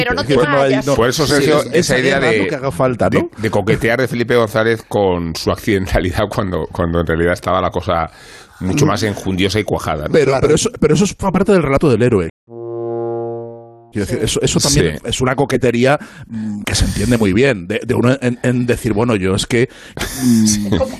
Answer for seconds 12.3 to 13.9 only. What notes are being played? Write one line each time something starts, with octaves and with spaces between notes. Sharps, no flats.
A#2